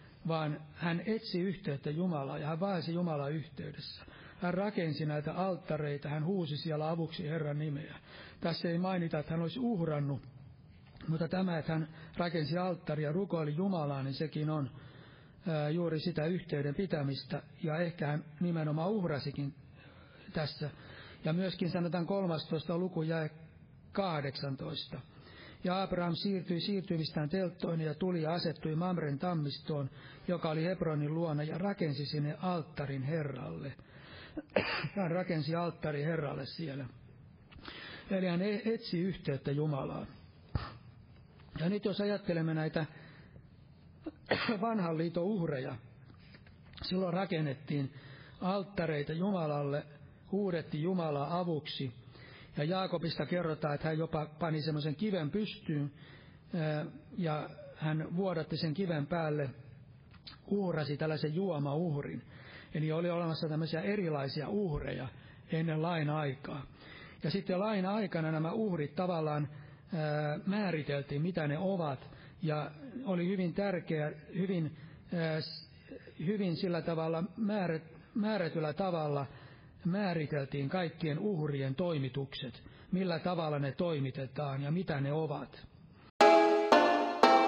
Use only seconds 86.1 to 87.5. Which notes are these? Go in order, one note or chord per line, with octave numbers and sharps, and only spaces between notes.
E4 G#4
D4 F4
C4 E4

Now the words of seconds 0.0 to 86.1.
vaan hän etsi yhteyttä Jumalaa ja hän vaelsi Jumalan yhteydessä. Hän rakensi näitä alttareita, hän huusi siellä avuksi Herran nimeä. Tässä ei mainita, että hän olisi uhrannut, mutta tämä, että hän rakensi alttaria ja rukoili Jumalaa, niin sekin on juuri sitä yhteyden pitämistä, ja ehkä hän nimenomaan uhrasikin tässä. Ja myöskin sanotaan 13. luku jäi 18. Ja Abraham siirtyi siirtymistään telttoon ja tuli ja asettui Mamren tammistoon, joka oli Hebronin luona, ja rakensi sinne alttarin Herralle. Hän rakensi alttari Herralle siellä. Eli hän e- etsi yhteyttä Jumalaan. Ja nyt jos ajattelemme näitä vanhan liiton uhreja, silloin rakennettiin alttareita Jumalalle, huudettiin Jumalaa avuksi. Ja Jaakobista kerrotaan, että hän jopa pani semmoisen kiven pystyyn ja hän vuodatti sen kiven päälle, uhrasi tällaisen juomauhrin. Eli oli olemassa tämmöisiä erilaisia uhreja ennen lain aikaa. Ja sitten lain aikana nämä uhrit tavallaan ää, määriteltiin, mitä ne ovat. Ja oli hyvin tärkeä, hyvin, hyvin sillä tavalla määrät, määrätyllä tavalla määriteltiin kaikkien uhrien toimitukset, millä tavalla ne toimitetaan ja mitä ne ovat.